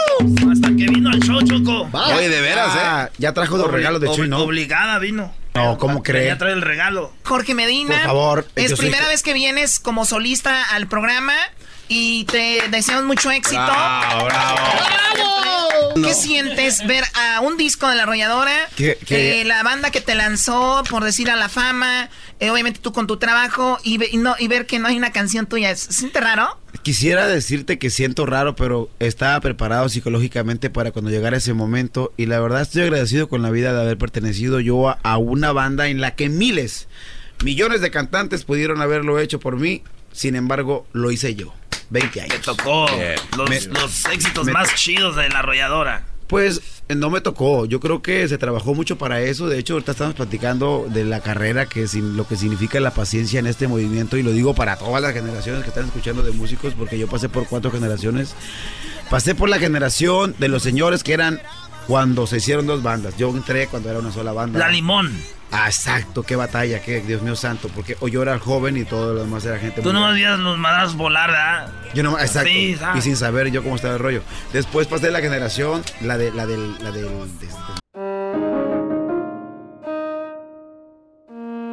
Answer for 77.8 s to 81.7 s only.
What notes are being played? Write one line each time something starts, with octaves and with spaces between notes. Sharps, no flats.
G3
G#3 D#4
C#4
D#4
D#4
F4
D#4
A#3